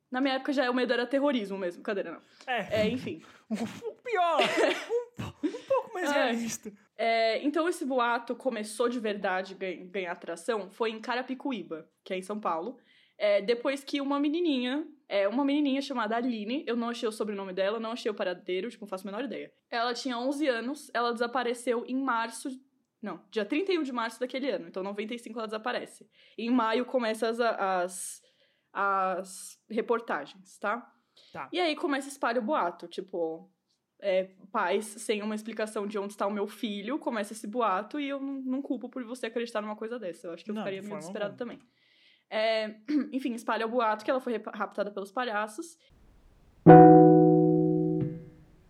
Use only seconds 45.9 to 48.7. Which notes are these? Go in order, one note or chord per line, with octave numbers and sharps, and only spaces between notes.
E3 D#4 F#4 B4 F#5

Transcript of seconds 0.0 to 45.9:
na minha época já o medo era terrorismo mesmo, cadeira não. É, É, enfim. um, um pior. um, um pouco mais É. realista. É, então esse boato começou de verdade a ganhar, ganhar atração foi em Carapicuíba, que é em São Paulo. É, depois que uma menininha, é, uma menininha chamada Aline, eu não achei o sobrenome dela, não achei o paradeiro, tipo, não faço a menor ideia. Ela tinha 11 anos, ela desapareceu em março, não, dia 31 de março daquele ano, então 95 ela desaparece. Em maio começam as, as, as reportagens, tá? Tá. E aí começa a espalhar o boato, tipo, é, pais sem uma explicação de onde está o meu filho, começa esse boato e eu não, não culpo por você acreditar numa coisa dessa. Eu acho que eu Não, ficaria meio alguma. também. É, enfim, espalha o boato que ela foi rap- raptada pelos palhaços.